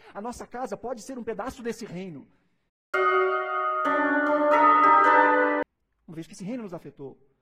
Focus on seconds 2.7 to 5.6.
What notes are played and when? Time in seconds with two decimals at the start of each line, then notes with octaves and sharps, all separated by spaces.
2.94 F#4 D#5 F5 F#5
3.85 C#4 D4
4.26 D4
4.51 A4 E5 A#5 D#6
4.83 D#4 G4
5.04 D4 B4 G5 A5